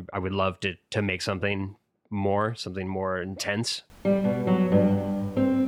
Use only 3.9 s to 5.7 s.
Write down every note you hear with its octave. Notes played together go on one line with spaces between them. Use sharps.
G3
B2
F#3
G2
C4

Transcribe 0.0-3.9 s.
I would love to to make something more, something more intense.